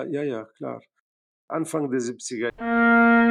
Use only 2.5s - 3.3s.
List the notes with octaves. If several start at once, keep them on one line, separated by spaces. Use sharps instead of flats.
A#3